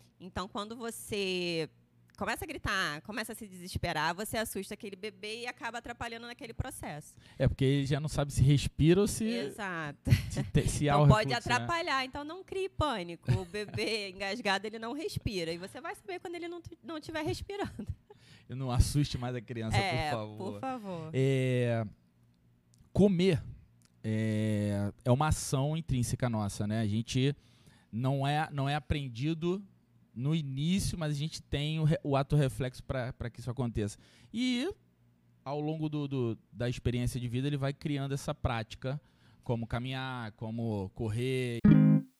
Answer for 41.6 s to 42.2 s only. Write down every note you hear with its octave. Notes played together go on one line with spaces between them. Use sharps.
D#3 G#3 C4 D4